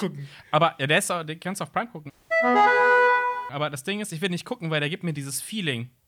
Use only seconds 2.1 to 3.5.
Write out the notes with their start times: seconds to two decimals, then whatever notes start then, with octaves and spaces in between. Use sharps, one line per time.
2.31 E5
2.43 B3
2.55 G#4
2.67 B4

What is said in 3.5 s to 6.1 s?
Aber das Ding ist, ich will nicht gucken, weil der gibt mir dieses Feeling.